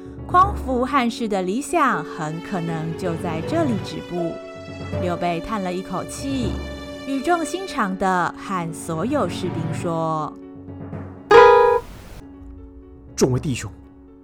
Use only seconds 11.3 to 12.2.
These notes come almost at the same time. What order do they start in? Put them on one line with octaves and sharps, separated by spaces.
G#4 A#4 B4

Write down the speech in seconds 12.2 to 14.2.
：“众位弟兄，